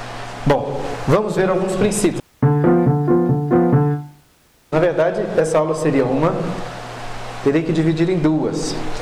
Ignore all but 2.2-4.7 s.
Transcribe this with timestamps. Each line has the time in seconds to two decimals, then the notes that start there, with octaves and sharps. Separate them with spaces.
2.42 D3
2.64 F3 B3 F4
2.86 D3
3.08 F3 B3 F4
3.29 D3
3.51 F3 B3 F4
3.72 D3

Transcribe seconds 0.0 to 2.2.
Bom, vamos ver alguns princípios.